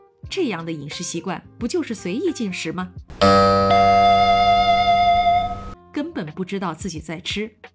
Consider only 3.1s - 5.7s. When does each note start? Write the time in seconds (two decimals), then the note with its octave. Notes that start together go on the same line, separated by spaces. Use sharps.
3.22 G2
3.71 F5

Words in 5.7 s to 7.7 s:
根本不知道自己在吃，